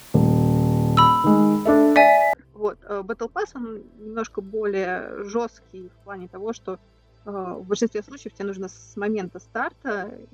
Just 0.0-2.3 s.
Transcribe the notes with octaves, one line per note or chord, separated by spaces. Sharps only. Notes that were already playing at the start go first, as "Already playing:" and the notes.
D#1
B5 E6
D#3 G#3
D4 A4 E5
D5 E5 G#5 B6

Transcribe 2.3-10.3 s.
Вот. Э, Battle Pass, он немножко более жесткий в плане того, что э, в большинстве случаев тебе нужно с момента старта